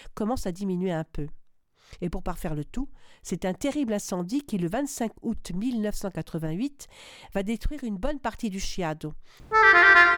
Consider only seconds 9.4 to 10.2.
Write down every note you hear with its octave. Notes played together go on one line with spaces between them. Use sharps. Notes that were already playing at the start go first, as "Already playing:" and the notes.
A4
G4
F4
G4
F4